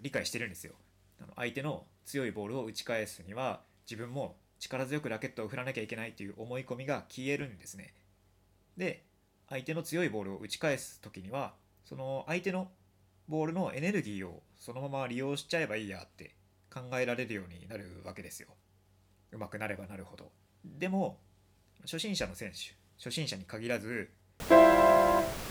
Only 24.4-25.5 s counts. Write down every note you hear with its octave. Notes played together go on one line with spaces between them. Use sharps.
G3 E4 F4 C5 E5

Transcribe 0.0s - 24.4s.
理解してるんですよ。あの相手の強いボールを打ち返すには自分も力強くラケットを振らなきゃいけないっていう思い込みが消えるんですね。で相手の強いボールを打ち返す時にはその相手のボールのエネルギーをそのまま利用しちゃえばいいやって考えられるようになるわけですよ。上手くなればなるほど。でも初心者の選手初心者に限らず